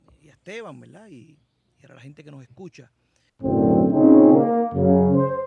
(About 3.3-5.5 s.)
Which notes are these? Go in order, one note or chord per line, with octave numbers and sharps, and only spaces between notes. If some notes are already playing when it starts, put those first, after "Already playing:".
B1 F#2 A2 D3 C4
A#2 C#3 C4 C#4 D#4
A#3
F#2 C#3
C5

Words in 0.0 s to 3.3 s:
y a Esteban, ¿verdad? Y, y a la gente que nos escucha.